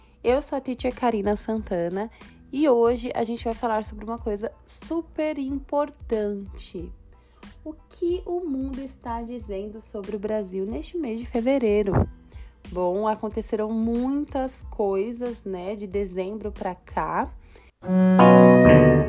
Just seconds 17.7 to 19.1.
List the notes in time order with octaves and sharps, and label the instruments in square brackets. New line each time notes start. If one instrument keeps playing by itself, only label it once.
[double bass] F#3
[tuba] B2 [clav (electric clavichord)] B3 C#4 F4 [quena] D#5
[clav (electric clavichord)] D#2 D3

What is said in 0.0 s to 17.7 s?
Eu sou a Teacher Karina Santana e hoje a gente vai falar sobre uma coisa super importante. O que o mundo está dizendo sobre o Brasil neste mês de fevereiro? Bom, aconteceram muitas coisas, né, de dezembro para cá